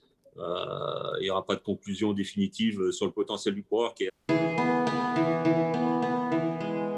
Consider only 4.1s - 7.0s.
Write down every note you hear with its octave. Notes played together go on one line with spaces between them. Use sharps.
E3 G#4
B3
B3
E3
E3
B3
B3
E3
G#3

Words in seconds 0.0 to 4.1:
euh, il n'y aura pas de conclusion définitive sur le potentiel du coureur qui est